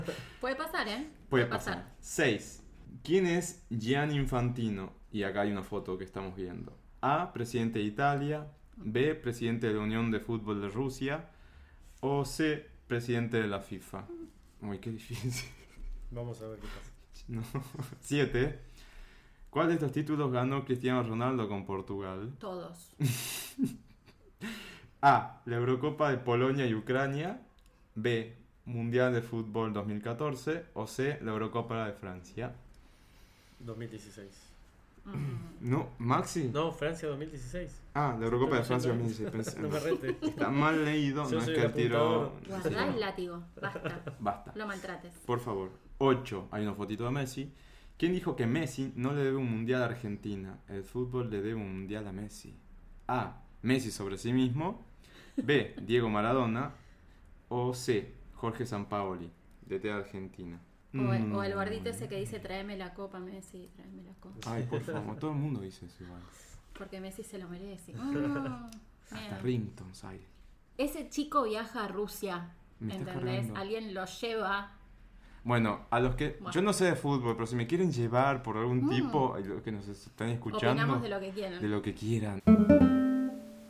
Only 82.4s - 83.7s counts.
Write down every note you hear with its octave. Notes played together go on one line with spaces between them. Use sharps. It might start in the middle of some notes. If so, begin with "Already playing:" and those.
A3
G#3
D4
C4